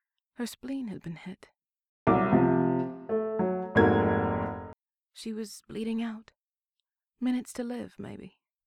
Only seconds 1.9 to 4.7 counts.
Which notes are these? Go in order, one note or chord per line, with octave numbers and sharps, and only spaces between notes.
C2 F#3 E5 D6
C3 F3
A3
F#3
F1 G#2 A#3 F#4 G#6